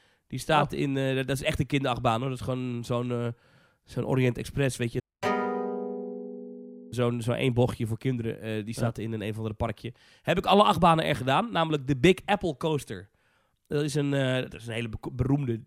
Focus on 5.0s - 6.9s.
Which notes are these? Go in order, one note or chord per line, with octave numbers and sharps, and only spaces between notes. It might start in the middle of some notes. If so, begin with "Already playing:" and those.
G3 G#3 B3 A#4 D#5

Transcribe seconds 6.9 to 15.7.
Zo'n zo'n één bochtje voor kinderen. eh, die staat in een, een of andere parkje. Heb ik alle achtbanen er gedaan. Namelijk de Big Apple Coaster. Dat is een, eh, dat is een hele be- beroemde...